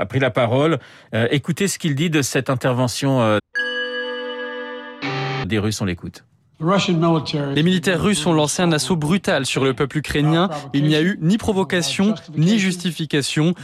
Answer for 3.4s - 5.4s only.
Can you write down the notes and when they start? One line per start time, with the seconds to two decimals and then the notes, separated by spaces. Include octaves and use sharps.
3.55 B3 D4 G#6 F#7
5.03 C#3 G4